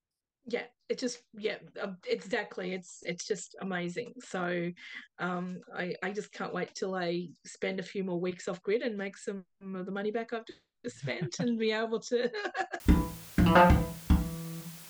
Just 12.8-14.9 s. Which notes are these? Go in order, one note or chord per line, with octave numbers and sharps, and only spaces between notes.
E3
F3
E3
F3
E3
E3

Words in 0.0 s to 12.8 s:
Yeah, it just yeah um, exactly. It's it's just amazing. So um, I I just can't wait till I spend a few more weeks off grid and make some of the money back I've spent and be able to